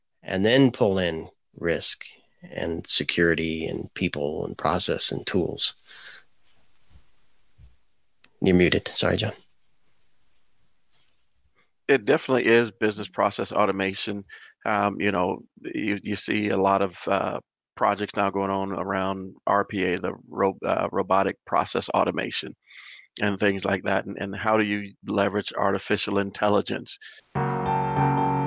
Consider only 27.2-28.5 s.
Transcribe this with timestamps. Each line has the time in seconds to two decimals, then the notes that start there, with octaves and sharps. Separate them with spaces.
27.35 C#2 C#3 F#3 A#3
27.66 G5 A5
27.96 C#2 C#3 F#3 A#3 G5 A5
28.17 G5 A5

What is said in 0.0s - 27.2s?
and then pull in risk and security and people and process and tools. You're muted. Sorry, John. It definitely is business process automation. Um, you know, you, you see a lot of uh, projects now going on around RPA, the ro- uh, robotic process automation, and things like that. And, and how do you leverage artificial intelligence